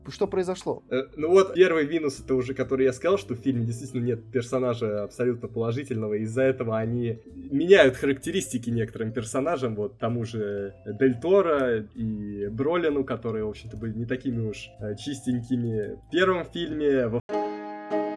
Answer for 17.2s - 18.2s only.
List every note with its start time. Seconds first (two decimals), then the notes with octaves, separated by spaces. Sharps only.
17.29 G#3 D#4 G#4
17.90 G#3 D#4 G#4